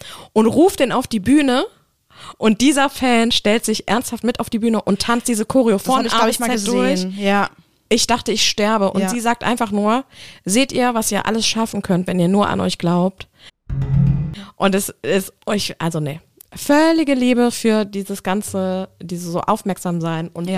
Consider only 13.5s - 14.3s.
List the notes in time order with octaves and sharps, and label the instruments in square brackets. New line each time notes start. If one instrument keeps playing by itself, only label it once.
[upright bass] C#3
C#3
F3
D#3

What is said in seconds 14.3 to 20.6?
Und es ist euch, also nee, völlige Liebe für dieses ganze, dieses so aufmerksam sein und Ja.